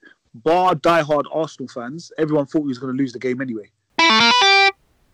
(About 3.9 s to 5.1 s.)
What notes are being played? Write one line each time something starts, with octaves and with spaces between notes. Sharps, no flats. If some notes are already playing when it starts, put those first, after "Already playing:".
E4
A3
A#3
B4
G4